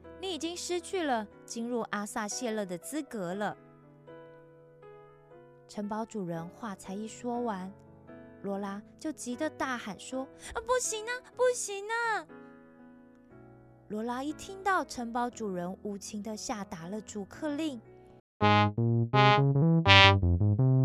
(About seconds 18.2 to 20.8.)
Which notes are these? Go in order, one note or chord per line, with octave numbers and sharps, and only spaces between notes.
G#2 G#3
A#2
C3 G#3
C#3
C#3
E3
G2 G3
G2
F2
G#2
C3